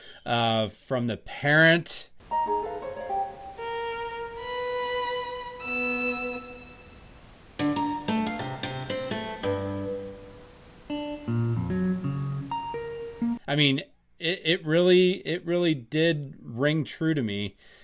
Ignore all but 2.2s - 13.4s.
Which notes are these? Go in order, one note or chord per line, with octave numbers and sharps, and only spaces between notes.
D#5 A#5
D#4 G#4 A#5
A4 B4 F5
C5 C#5
C#5 D5 F5
G4
A#4
B4 B5
B3 E6
D3
A#5
A3
F5
C3
C3
C4
A3
G2
D4
A#2
F2
F#3
C#3
A#5
A#4
A#3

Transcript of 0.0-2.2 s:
uh, from the parent.